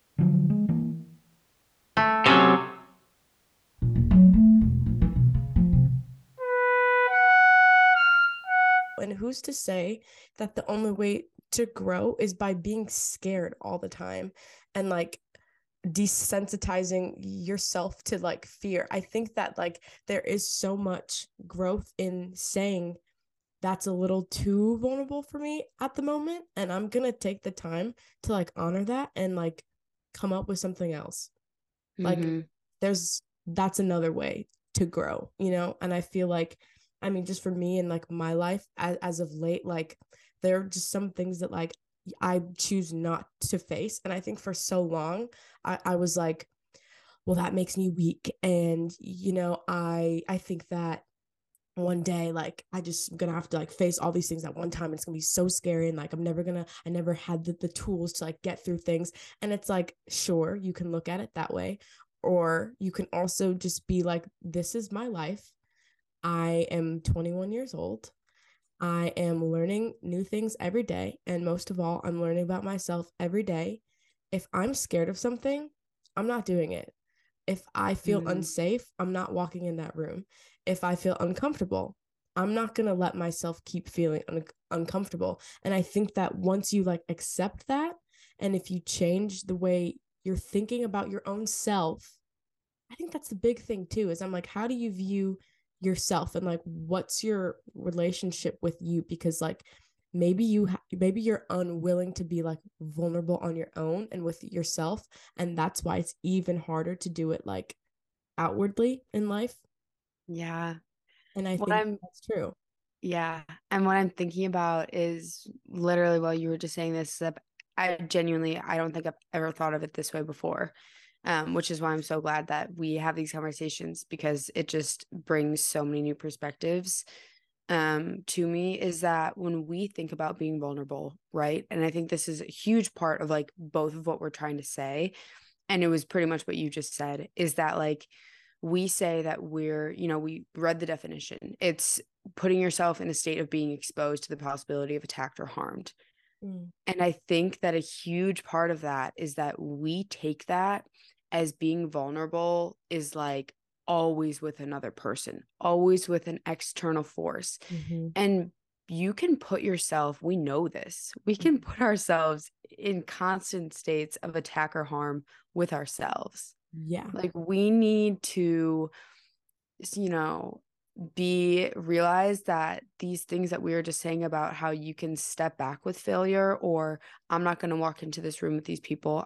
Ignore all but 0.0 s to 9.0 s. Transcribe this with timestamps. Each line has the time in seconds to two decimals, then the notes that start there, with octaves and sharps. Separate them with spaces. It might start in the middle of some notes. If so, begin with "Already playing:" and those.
0.18 D3 F3 F#3
0.50 G#3
0.69 E3 A#3
1.97 A3
2.26 C3 F#3 C#4 A4
3.82 A#2
3.96 D#1
4.11 F#3
4.33 A3
4.61 E1
4.86 A#1
5.02 E3
5.16 B2
5.34 C#3
5.56 F3
5.73 C3
6.40 B4
7.08 F#5
7.95 F6
8.47 F#5